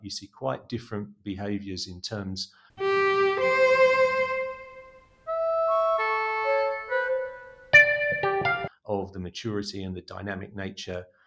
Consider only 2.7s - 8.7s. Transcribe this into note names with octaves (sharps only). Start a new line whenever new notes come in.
G4
C5
E5
C#6
A4
C#5
B4 C5
D5
G4
F5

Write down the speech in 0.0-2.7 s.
You see quite different behaviors in terms